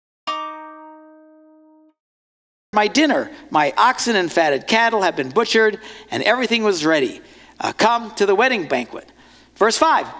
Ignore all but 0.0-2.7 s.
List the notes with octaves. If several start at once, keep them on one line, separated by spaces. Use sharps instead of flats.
D#4 A#5 D6